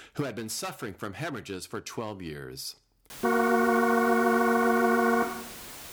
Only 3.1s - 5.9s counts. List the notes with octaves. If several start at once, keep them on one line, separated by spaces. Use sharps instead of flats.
A#3 F#4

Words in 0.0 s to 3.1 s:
who had been suffering from hemorrhages for 12 years.